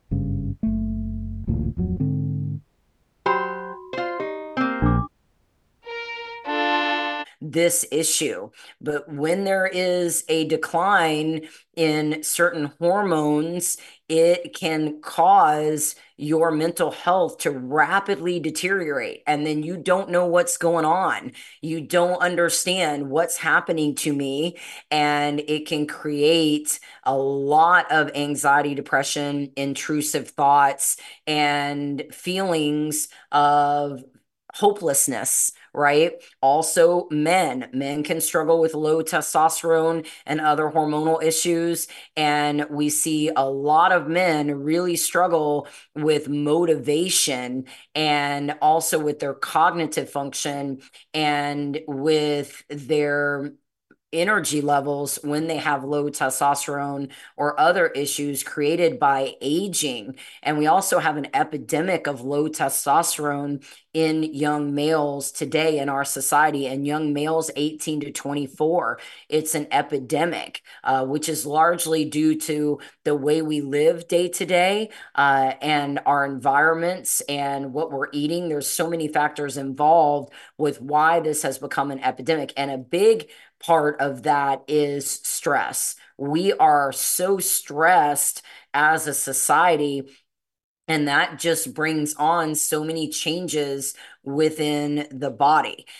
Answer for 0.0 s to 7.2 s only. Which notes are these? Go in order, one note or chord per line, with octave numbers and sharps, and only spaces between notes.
F#1 G2 C#3
F#1 A3
D1 A1 D2 A#2
D1 F2 F#3
G#2 D3 C4
F#3 F#4 G4 C5 B5 C6
F4 C5
D#4 G4
A#3 C4
A#1 D4 D6
A#4
D4 F4 A4